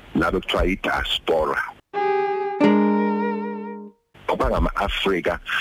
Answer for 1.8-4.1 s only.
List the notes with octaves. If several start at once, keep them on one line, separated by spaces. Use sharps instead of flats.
G4 G#4
G#3 D4 A#4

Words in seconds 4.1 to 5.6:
abangama-Afrika